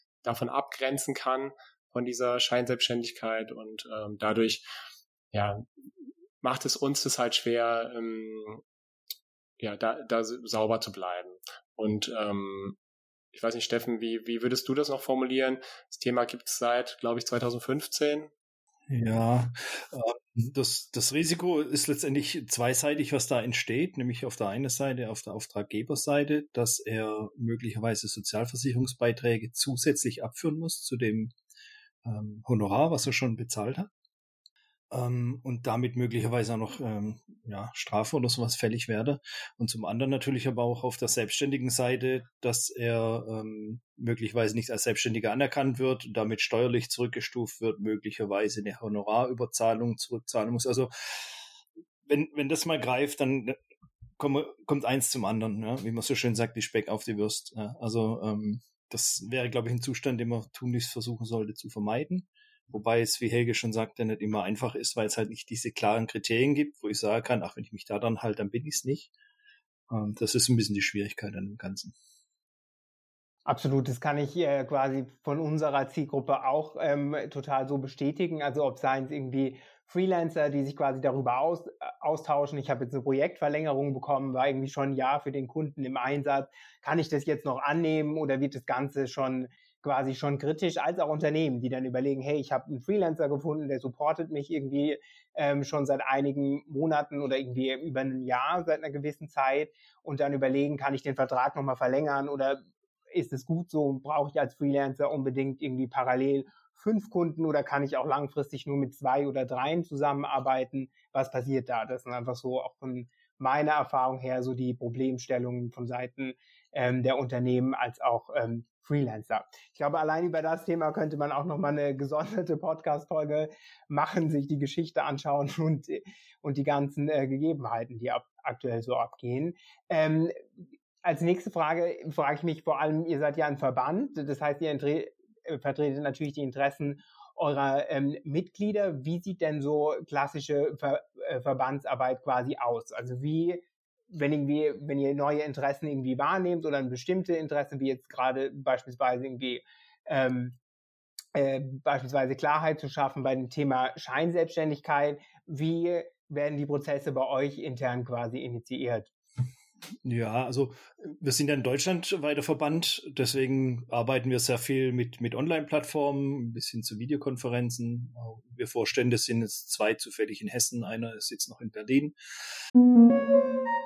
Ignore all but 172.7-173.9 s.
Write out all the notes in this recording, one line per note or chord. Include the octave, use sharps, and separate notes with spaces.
B3
A#3
C#5
C5
A#5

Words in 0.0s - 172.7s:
davon abgrenzen kann von dieser Scheinselbstständigkeit und ähm, dadurch ja macht es uns das halt schwer, ähm, ja, da, da sauber zu bleiben. Und ähm, ich weiß nicht, Steffen, wie, wie würdest du das noch formulieren? Das Thema gibt es seit, glaube ich, 2015. Ja, ähm, das, das Risiko ist letztendlich zweiseitig, was da entsteht, nämlich auf der einen Seite, auf der Auftraggeberseite, dass er möglicherweise Sozialversicherungsbeiträge zusätzlich abführen muss zu dem ähm, Honorar, was er schon bezahlt hat. Ähm, und damit möglicherweise auch noch ähm, ja, Strafe oder sowas fällig werde. Und zum anderen natürlich aber auch auf der selbstständigen Seite, dass er ähm, möglicherweise nicht als Selbstständiger anerkannt wird, damit steuerlich zurückgestuft wird, möglicherweise eine Honorarüberzahlung zurückzahlen muss. Also wenn, wenn das mal greift, dann komm, kommt eins zum anderen, ja? wie man so schön sagt, die Speck auf die Würst. Ja? Also ähm, das wäre, glaube ich, ein Zustand, den man tunlichst versuchen sollte zu vermeiden. Wobei es, wie Helge schon sagte, nicht immer einfach ist, weil es halt nicht diese klaren Kriterien gibt, wo ich sagen kann, ach, wenn ich mich da dann halt, dann bin ich es nicht. Ähm, das ist ein bisschen die Schwierigkeit an dem Ganzen. Absolut, das kann ich äh, quasi von unserer Zielgruppe auch ähm, total so bestätigen. Also ob seien es irgendwie Freelancer, die sich quasi darüber aus, äh, austauschen. Ich habe jetzt eine Projektverlängerung bekommen, war irgendwie schon ein Jahr für den Kunden im Einsatz. Kann ich das jetzt noch annehmen oder wird das Ganze schon quasi schon kritisch, als auch Unternehmen, die dann überlegen, hey, ich habe einen Freelancer gefunden, der supportet mich irgendwie ähm, schon seit einigen Monaten oder irgendwie über ein Jahr, seit einer gewissen Zeit und dann überlegen, kann ich den Vertrag nochmal verlängern oder ist es gut so, brauche ich als Freelancer unbedingt irgendwie parallel fünf Kunden oder kann ich auch langfristig nur mit zwei oder dreien zusammenarbeiten? Was passiert da? Das sind einfach so auch von meiner Erfahrung her so die Problemstellungen von Seiten ähm, der Unternehmen als auch ähm, Freelancer. Ich glaube, allein über das Thema könnte man auch noch mal eine gesonderte Podcast-Folge machen, sich die Geschichte anschauen und, und die ganzen äh, Gegebenheiten, die ab, aktuell so abgehen. Ähm, als nächste Frage frage ich mich vor allem, ihr seid ja ein Verband, das heißt, ihr äh, vertretet natürlich die Interessen eurer ähm, Mitglieder. Wie sieht denn so klassische Ver äh, Verbandsarbeit quasi aus? Also wie, wenn irgendwie, wenn ihr neue Interessen irgendwie wahrnehmt oder bestimmte Interessen, wie jetzt gerade beispielsweise irgendwie ähm, äh, beispielsweise Klarheit zu schaffen bei dem Thema Scheinselbstständigkeit, wie werden die Prozesse bei euch intern quasi initiiert? Ja, also wir sind ja in Deutschland weiter Verband, deswegen arbeiten wir sehr viel mit, mit Online-Plattformen bis hin zu Videokonferenzen. Wir Vorstände sind jetzt zwei zufällig in Hessen, einer ist jetzt noch in Berlin.